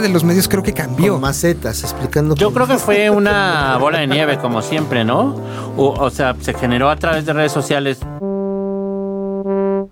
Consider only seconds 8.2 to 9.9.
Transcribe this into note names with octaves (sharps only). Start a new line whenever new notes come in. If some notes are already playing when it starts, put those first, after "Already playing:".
Already playing: G3
G3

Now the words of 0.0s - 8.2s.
de los medios creo que cambió. Con macetas, explicando. Yo con- creo que fue una bola de nieve, como siempre, ¿no? O, o sea, se generó a través de redes sociales